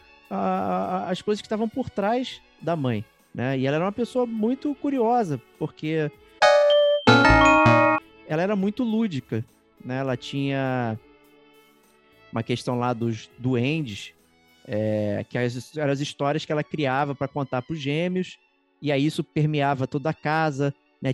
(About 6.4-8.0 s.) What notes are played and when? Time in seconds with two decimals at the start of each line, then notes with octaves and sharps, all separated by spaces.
6.42 D5 D#5 F#5 G#5
6.70 G7
7.07 A#2 B3 C#4 A4 G#5 F6
7.25 A1 D#4 A5
7.41 C#6 D#7
7.66 A#2 D5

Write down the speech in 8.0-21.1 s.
ela era muito lúdica, né? Ela tinha uma questão lá dos duendes, é, que as- eram as histórias que ela criava para contar para os gêmeos, e aí isso permeava toda a casa, né?